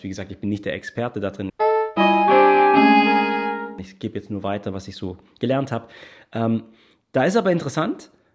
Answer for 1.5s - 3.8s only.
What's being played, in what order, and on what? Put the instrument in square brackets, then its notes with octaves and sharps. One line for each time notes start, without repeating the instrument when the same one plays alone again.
[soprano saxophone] A4 [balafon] D#5
[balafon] G3 F4 [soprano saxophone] E4 [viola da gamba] D#5 [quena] G#5
[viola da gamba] C4 D4 [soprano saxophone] G4 [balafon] C5 C#6
[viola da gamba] G#3 G#4 [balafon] A3 C4 C#4
[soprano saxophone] A#4